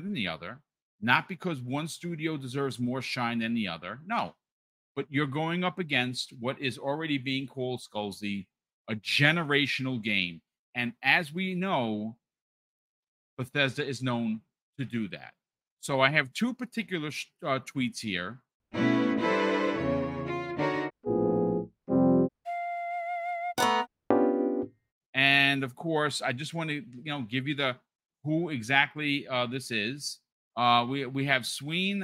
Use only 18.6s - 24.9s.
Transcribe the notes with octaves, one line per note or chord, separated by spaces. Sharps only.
B2 A3 B3 C#4 E4 B4
G3 D4 E4 A4 B4 C5
E2 C#3 C#5
F4
D3 D4 D#4 F#4 A#4 C#5
A#1 A2 F3 B3 G#4
F2 C3 F3 G3 C4
F5
A3 B3 F#5 A#5
B3 C#4 D4 F4 G4 B4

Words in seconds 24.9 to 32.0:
and of course, I just want to you know give you the who exactly uh, this is. Uh, we we have Sween